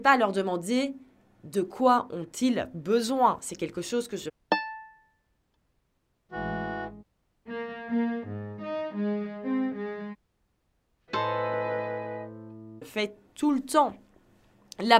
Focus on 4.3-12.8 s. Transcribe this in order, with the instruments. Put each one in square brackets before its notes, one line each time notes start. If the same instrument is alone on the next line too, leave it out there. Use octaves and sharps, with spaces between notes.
[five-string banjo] A5
[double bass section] A1 G#3 [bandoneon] E3 [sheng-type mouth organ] F#4
[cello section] A#3
A#3
G#2
D#4
G#3
C4
G#3
[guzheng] A2 [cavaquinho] A4 C5 [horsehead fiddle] B4 [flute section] D#5 G#5